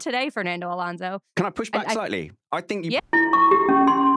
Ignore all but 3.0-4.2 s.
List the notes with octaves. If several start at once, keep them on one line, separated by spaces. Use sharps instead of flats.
E4
C#6
G4
C#4
C6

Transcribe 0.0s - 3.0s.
today Fernando Alonso. Can I push back I, slightly? I, I think you yeah.